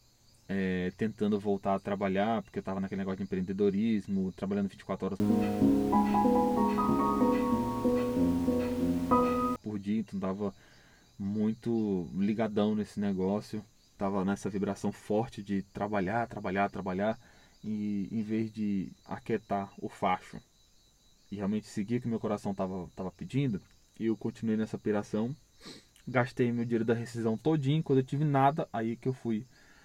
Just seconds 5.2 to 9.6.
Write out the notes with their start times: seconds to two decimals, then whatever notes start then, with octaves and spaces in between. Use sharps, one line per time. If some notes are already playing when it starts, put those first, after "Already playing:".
Already playing: G#2
5.30 A#3
5.61 C#2
5.92 G#3 G#5 B5
6.14 G#5 B5
6.24 B3
6.35 G#5 B5
6.56 G#3 A#5 C#6
6.78 B5 D#6
6.88 C#2
6.99 A#5 C#6
7.20 B3 A#5 C#6
7.52 A#2
7.84 B3
8.16 F2
8.47 B3
8.80 F2
9.11 B3 B5 D#6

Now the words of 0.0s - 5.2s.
é, tentando voltar a trabalhar, porque eu estava naquele negócio de empreendedorismo, trabalhando 24 horas